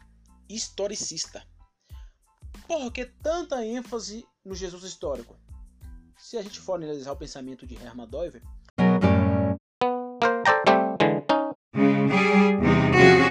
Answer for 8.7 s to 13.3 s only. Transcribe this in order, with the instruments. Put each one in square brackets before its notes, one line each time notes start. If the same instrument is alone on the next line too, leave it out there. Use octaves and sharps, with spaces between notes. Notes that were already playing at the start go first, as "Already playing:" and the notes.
[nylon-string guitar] B2 F#3 B3 G#4 A#4
F#2 A2 G3 C#4 G4 D5
[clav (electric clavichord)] B3
A#3 A#4 C5
A4 C5 D5 G5 A#5
G3 A3 C4 G4
D3 E3 G#3
C#4 D#4
[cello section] C#3 G#3
G3 G#4
E2 C3 G3 D#4
C3 F3 C#4 F#4 G#4